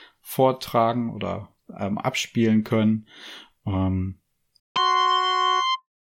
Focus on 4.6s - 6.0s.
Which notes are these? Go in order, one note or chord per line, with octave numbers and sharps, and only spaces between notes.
F#4 C6